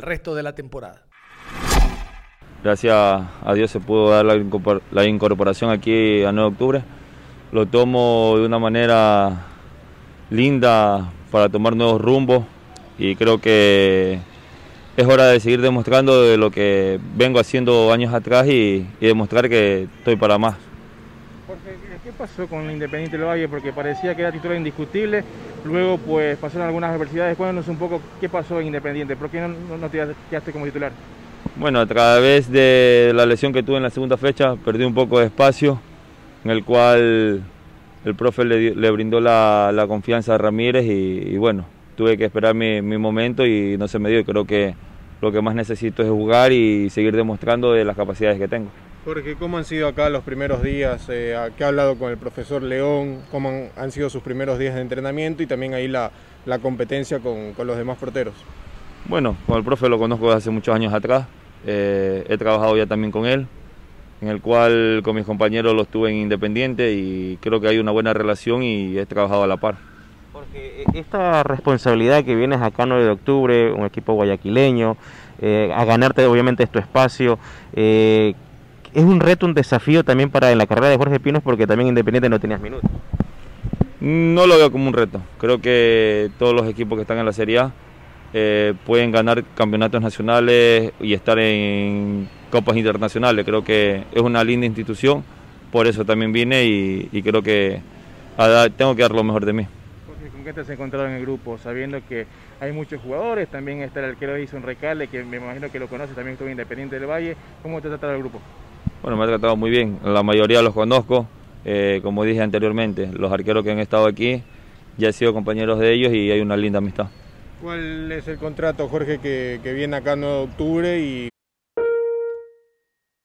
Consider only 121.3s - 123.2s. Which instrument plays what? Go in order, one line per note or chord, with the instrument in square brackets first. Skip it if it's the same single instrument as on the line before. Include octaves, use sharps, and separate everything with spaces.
[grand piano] A#4